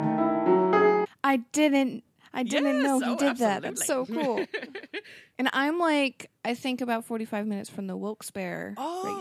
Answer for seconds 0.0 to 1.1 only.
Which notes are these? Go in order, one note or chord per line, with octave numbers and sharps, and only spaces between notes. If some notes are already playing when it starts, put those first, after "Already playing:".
Already playing: D#3 A3
E4
F#3
G#4